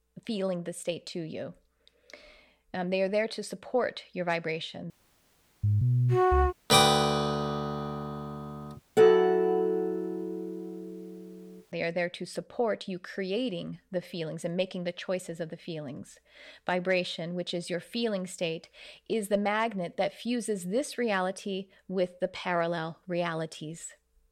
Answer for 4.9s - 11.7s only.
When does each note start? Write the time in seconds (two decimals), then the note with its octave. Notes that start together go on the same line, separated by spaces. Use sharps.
5.63 G#2
5.81 B2
6.10 F#4
6.31 C#2
6.70 D2 B4 G5 D6 D#6
8.97 F#3 E4 A4 F#5